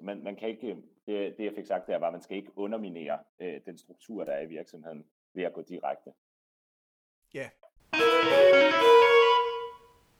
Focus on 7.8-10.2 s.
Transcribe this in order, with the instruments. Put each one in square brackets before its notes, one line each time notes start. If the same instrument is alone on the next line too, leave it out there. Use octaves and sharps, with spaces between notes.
[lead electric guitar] D#4
[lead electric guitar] E4 [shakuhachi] A#4
[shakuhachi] B4
[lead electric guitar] A#4
[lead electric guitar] G#4 [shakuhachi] C#5
[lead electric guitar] F#4
C#4
D#4
E4
[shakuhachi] A#4 [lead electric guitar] B4
[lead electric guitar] C#5
B4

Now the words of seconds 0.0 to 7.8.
Man, man kan ikke, det, det jeg fik sagt der var, at man skal ikke underminere øh, den struktur, der er i virksomheden, ved at gå direkte. Ja,